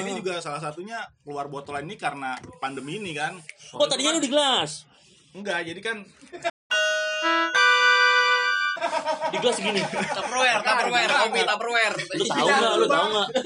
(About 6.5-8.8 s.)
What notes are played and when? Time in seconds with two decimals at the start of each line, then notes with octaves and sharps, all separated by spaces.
6.71 D#5 F#6 F7
7.24 E4
7.55 B4 D6 F#6 G6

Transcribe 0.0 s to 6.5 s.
Ini juga salah satunya keluar botol ini karena pandemi ini kan. oh tadinya lu di gelas, Enggak, jadi kan